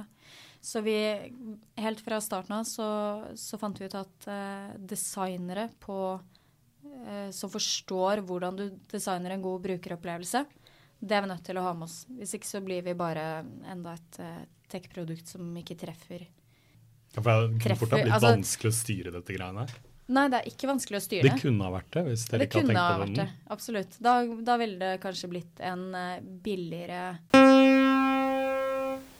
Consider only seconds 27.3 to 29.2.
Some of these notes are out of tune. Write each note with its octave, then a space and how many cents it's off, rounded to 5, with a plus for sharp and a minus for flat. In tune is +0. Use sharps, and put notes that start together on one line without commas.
C4 +30